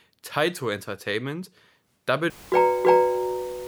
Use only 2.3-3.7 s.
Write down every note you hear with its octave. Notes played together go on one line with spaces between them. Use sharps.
F#4 B4 D5 G5 A#5
F#4 B4 D5 G5 A#5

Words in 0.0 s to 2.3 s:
Taito Entertainment. Double